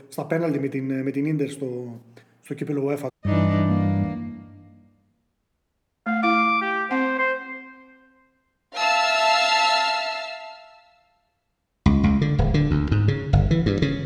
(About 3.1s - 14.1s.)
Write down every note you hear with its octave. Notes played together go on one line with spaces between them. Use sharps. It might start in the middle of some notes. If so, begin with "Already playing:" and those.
G2 E3 D4 D#4
A#3
A3 F5
E4 F5 D6
G4
C4 C5 F#5
C5
E5 F5 A5 E6 F6
C#2
C#2
D3
D1
D3
D2
G#2
C#3
G1
E3
G2
C#3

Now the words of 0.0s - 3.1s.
στα πέναλτι με την, με την Ίντερ στο, στο κύπελο UEFA